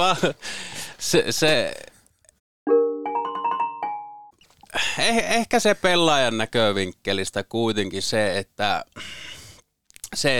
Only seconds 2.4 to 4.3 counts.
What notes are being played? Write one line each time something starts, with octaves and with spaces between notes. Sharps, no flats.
D4 G4 A#4
G#5
A#5
C6
C6
A#5
C6
A#5
G#5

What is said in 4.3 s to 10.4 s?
eh, ehkä se pelaajan näkövinkkelistä kuitenkin se, että se,